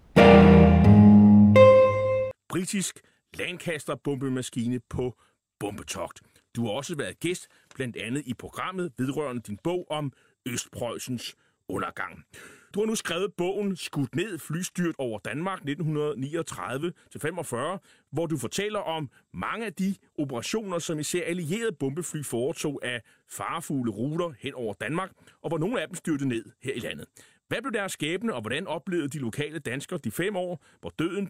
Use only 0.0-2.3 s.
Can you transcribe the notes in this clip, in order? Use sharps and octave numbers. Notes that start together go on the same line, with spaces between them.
E2 G3 A#4 D5 D#5 F5
G#2
C5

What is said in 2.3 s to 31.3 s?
britisk Lancaster-bombemaskine på bombetogt. Du har også været gæst, blandt andet i programmet vedrørende din bog om Østpreussens undergang. Du har nu skrevet bogen Skudt ned flystyrt over Danmark 1939-45, hvor du fortæller om mange af de operationer, som især allierede bombefly foretog af farefulde ruter hen over Danmark, og hvor nogle af dem styrte ned her i landet. Hvad blev deres skæbne, og hvordan oplevede de lokale danskere de fem år, hvor døden